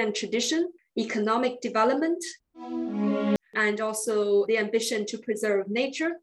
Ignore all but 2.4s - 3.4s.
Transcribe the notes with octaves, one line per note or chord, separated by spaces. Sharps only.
B3 E4
G#3 C#4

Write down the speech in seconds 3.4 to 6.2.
and also the ambition to preserve nature.